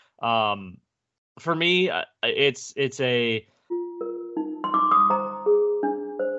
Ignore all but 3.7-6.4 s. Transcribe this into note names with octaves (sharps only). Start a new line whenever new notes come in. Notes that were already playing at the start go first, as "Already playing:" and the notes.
Already playing: F4
A#4
D#4
C6
D#4 D6
D#6
C5 A#5
G#4
D4
C5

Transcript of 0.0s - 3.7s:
Um, for me, uh, it's it's a